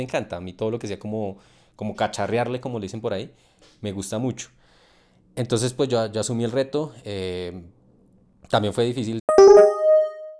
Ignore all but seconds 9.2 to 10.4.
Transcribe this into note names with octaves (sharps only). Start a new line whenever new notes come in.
D#5
G4
G#4
D#5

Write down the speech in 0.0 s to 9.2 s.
encanta, a mí todo lo que sea como, como cacharrearle, como le dicen por ahí, me gusta mucho. Entonces pues yo, asumí el reto, eh, también fue difícil